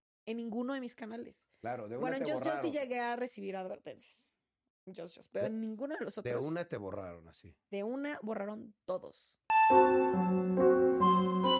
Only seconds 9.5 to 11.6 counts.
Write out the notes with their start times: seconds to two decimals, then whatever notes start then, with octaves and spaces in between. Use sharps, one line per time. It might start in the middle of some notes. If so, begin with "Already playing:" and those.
Already playing: A5
9.70 C4 F#4
10.13 F#3
10.57 C4 F#4
11.00 F#3 C6
11.43 C4 B5